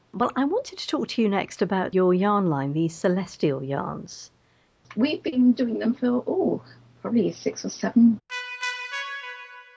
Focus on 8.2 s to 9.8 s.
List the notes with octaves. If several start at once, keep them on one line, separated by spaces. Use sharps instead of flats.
B4
B4
C#5
B4